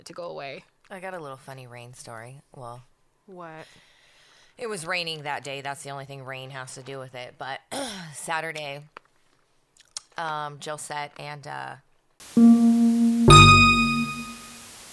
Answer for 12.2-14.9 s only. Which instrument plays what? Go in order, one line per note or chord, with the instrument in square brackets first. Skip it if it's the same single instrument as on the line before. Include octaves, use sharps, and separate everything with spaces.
[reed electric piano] A#3
[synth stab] G1 D#6 D#7